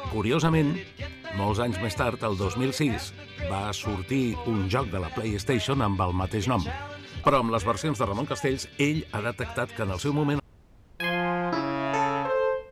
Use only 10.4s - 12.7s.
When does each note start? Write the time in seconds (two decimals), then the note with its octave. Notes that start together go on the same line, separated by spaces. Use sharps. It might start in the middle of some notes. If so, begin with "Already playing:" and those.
11.00 F3 G#5 C6
11.52 C#3 E4
11.94 A4
12.25 C5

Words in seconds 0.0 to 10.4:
Curiosament, molts anys més tard, el 2006, va sortir un joc de la PlayStation amb el mateix nom. Però amb les versions de Ramon Castells, ell ha detectat que en el seu moment